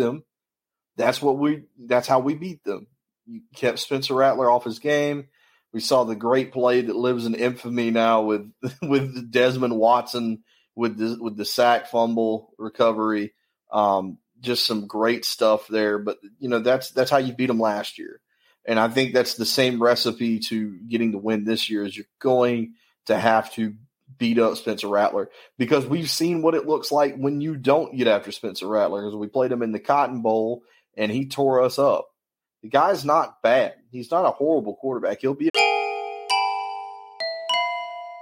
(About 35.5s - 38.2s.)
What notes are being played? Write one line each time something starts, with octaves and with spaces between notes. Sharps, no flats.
G#4 A#4 F5 G5 G#5 D7
G5 A5 B5 F#7
E5
F5 B5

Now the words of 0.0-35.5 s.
them. That's what we. That's how we beat them. You kept Spencer Rattler off his game. We saw the great play that lives in infamy now with with Desmond Watson with the with the sack fumble recovery. Um, just some great stuff there. But you know that's that's how you beat them last year, and I think that's the same recipe to getting the win this year. Is you're going to have to beat up Spencer Rattler because we've seen what it looks like when you don't get after Spencer Rattler. Because we played him in the Cotton Bowl and he tore us up. The guy's not bad. He's not a horrible quarterback. He'll be